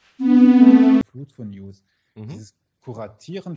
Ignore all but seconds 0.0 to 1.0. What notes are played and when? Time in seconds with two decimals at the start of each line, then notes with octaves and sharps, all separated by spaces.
0.19 B3 C4
0.27 D4
0.38 C4
0.56 A3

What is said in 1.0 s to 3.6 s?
Flut von News. Mhm. Dieses Kuratieren